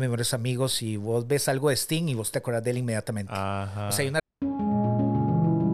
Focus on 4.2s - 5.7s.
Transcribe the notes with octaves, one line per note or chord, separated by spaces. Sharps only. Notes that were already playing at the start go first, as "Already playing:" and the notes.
C#4
G#3
A#2
A#2
C#4
C#3
E3
E4
G3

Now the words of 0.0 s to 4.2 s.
mis mejores amigos y vos ves algo de Sting y vos te acuerdas de él inmediatamente. Ajá. O sea, hay una